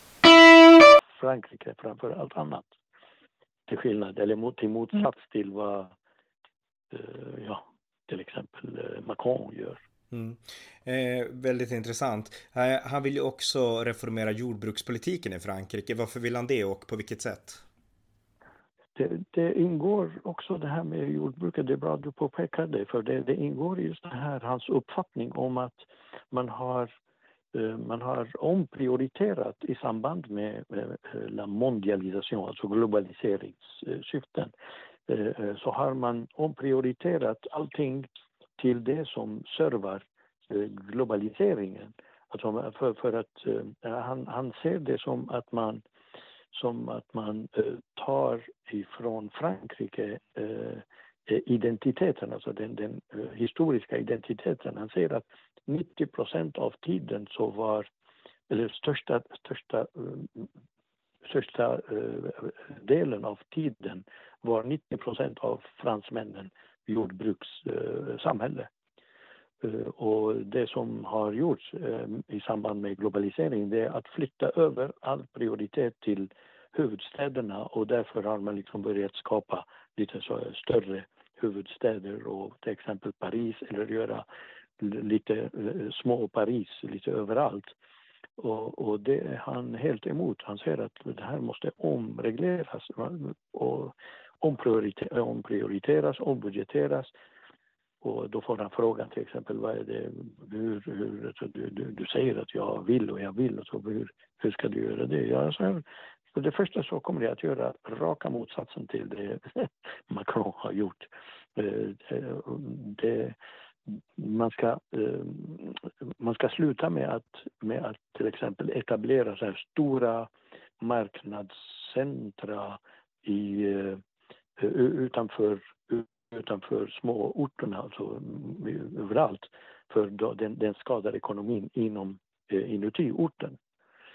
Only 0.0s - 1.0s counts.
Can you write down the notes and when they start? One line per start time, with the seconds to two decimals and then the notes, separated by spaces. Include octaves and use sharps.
0.25 E4
0.81 D5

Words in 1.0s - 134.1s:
Frankrike framför allt annat. Till skillnad, eller mot, till motsats mm. till vad eh, ja, till exempel Macron gör. Mm. Eh, väldigt intressant. Eh, han vill ju också reformera jordbrukspolitiken i Frankrike. Varför vill han det och på vilket sätt? det, det, ingår också det här med jordbruket, det är bra att du påpekar det, för det, det ingår just det här, hans uppfattning om att man har eh, Eh, man har omprioriterat i samband med eh, la mondialisation, alltså globaliseringssyften. Eh, så har man omprioriterat allting till det som servar globaliseringen. Alltså för, för att han, han ser det som att man som att man tar ifrån Frankrike Eh, identiteten, alltså den, den eh, historiska identiteten. Han säger att 90 procent av tiden så var, eller största, största, eh, största delen av tiden var 90 procent av fransmännen jordbrukssamhälle. Och det som har gjorts i samband med globalisering det är att flytta över all prioritet till huvudstäderna och därför har man liksom börjat skapa lite så större huvudstäder och till exempel Paris eller göra lite eh, små Paris lite överallt. Och, och, det är han helt emot. Han säger att det här måste omregleras och omprioriteras, ombudgeteras och då får han frågan till exempel, vad är det, hur, hur du, du, du, säger att jag vill och jag vill, och så, hur, hur ska du göra det? Ja, så för det första så kommer det att göra raka motsatsen till det Macron har gjort. Eh, eh, det, man, ska, eh, man ska sluta med att, med att till exempel etablera så här stora marknadscentra i, utanför utanför småorterna, alltså mm, överallt. För den, den skadar ekonomin inom inuti orten.